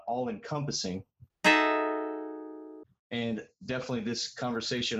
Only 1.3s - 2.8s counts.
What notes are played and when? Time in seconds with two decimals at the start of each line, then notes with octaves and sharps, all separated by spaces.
1.44 D#4 F#4 G#4 A4 E5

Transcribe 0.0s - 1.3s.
all encompassing,